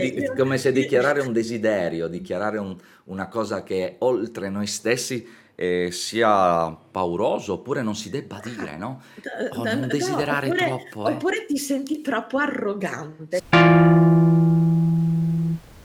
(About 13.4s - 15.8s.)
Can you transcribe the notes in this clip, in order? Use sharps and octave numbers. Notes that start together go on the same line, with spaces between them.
E3 F4 D5 F5